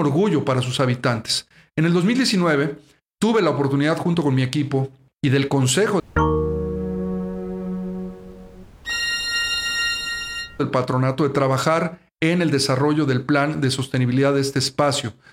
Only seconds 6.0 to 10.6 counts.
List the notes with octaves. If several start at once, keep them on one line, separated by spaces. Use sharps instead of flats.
D#2 F#3 D#4 A#4 C#6 D6
F6 A#6